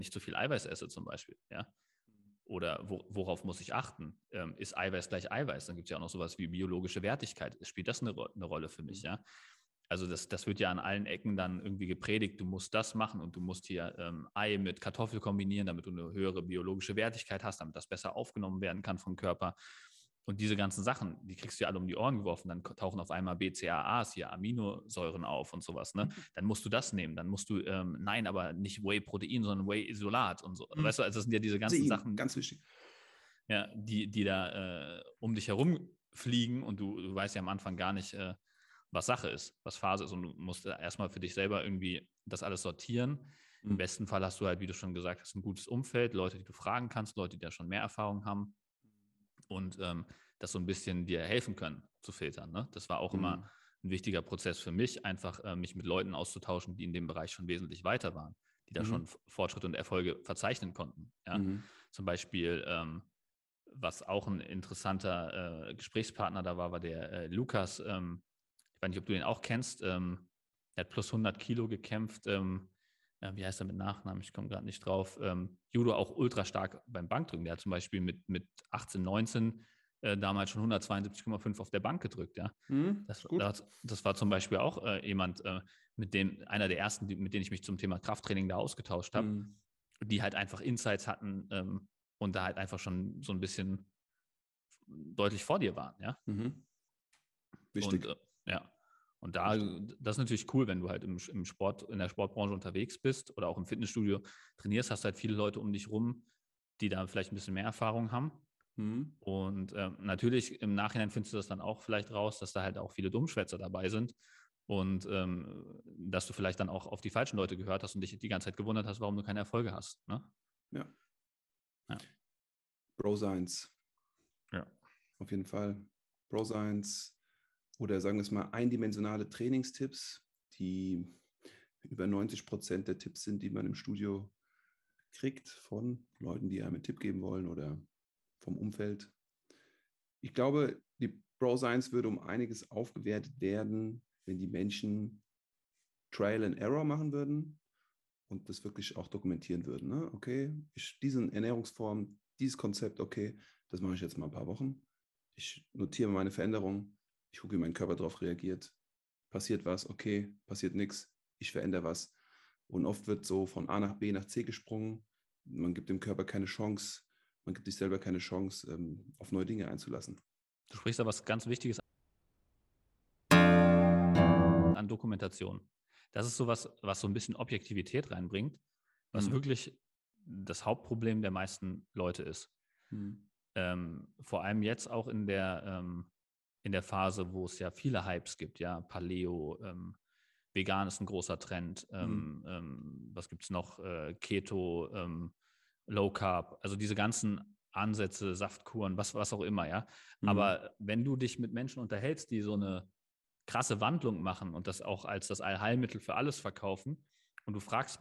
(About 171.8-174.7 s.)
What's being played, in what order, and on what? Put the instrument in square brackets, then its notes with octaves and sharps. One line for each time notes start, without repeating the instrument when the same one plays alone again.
[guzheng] F2 [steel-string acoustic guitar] D4
[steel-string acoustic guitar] E2 G2 E3